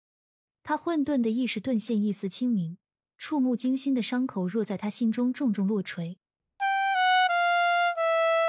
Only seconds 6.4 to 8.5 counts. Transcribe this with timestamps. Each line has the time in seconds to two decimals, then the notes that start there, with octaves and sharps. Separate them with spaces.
6.61 G5
6.95 F#5
7.29 F5
7.97 E5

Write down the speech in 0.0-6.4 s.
他混沌的意识顿现一丝清明，触目惊心的伤口若在他心中重重落锤，